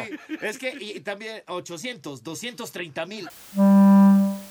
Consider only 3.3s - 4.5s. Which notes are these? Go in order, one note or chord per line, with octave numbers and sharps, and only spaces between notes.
G3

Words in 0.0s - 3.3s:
sí. Es que, y también 800, 230 mil.